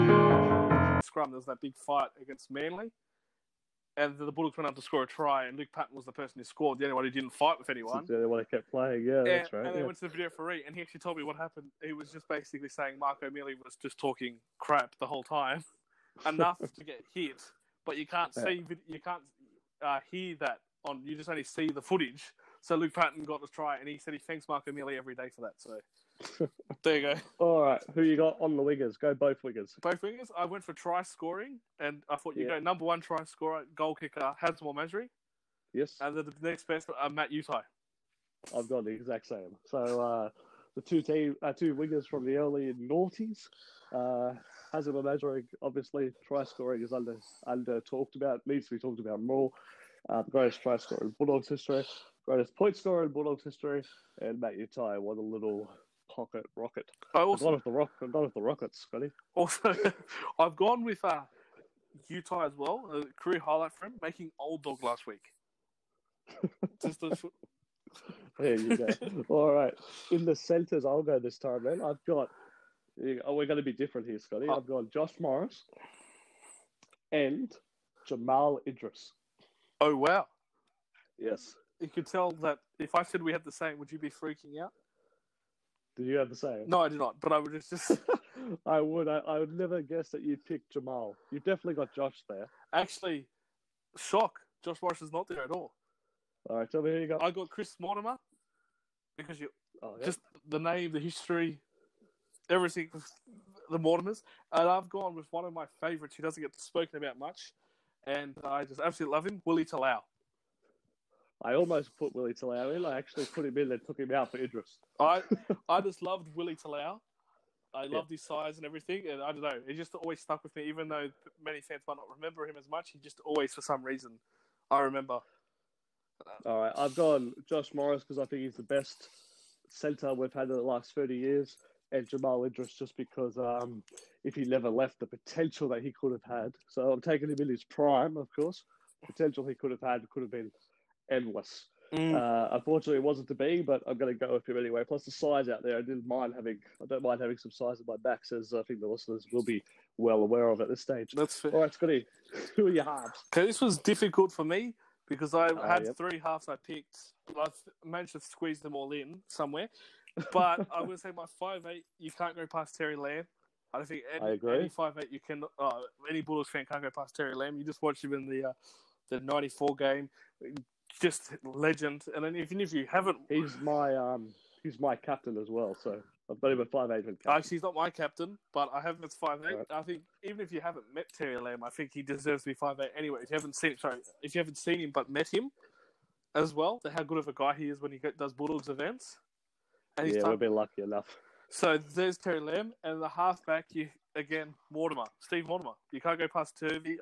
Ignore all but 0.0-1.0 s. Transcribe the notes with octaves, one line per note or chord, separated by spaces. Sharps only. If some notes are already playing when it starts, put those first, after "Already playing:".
Already playing: A#2 D#3
G#3
G1
G1
F1